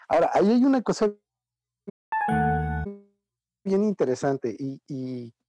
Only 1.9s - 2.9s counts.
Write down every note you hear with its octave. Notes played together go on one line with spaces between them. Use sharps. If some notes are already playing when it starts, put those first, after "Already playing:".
A5
G#5
D#2 D#3 A3 F#5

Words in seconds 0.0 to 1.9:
Ahora, ahí hay una cosa